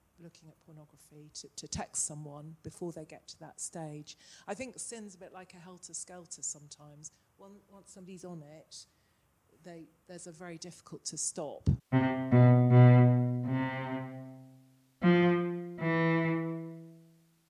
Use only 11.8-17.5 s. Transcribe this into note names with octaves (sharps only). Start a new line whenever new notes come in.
C3
B2
B2
C3
F3
E3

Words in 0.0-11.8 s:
looking at pornography to, to text someone before they get to that stage. I think sin's a bit like a helter skelter sometimes. Once, once somebody's on it, they, there's a very difficult to stop.